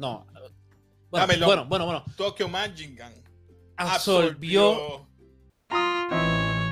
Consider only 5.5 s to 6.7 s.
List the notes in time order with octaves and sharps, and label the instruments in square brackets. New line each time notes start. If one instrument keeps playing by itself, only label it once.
[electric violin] F4 [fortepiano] A#5 C6 D#6
[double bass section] A1 E3 [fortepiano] C4 D#4 E5 [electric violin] C#5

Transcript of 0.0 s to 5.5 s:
No. Bueno, bueno, bueno, Tokyo Magic absorbió,